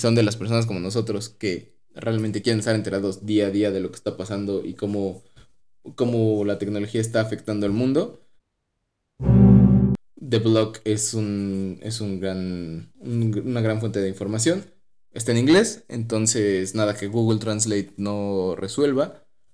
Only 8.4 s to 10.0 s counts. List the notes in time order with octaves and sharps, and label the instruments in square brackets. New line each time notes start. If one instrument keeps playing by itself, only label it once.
[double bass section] C#2 B2 F#3 G3